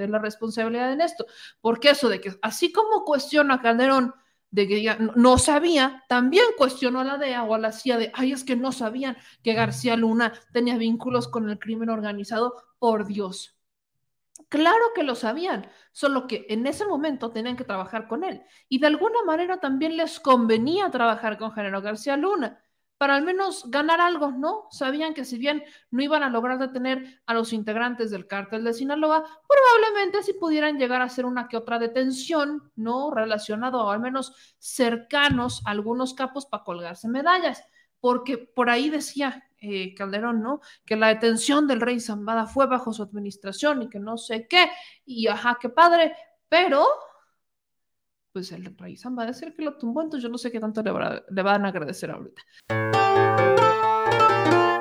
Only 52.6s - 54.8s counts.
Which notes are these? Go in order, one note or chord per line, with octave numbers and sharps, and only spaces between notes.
A2
A3 G4
A2
F3
A#4
A3 A4
A3
A#2
A#4
A4
A#2 G4
D#4
A3 F4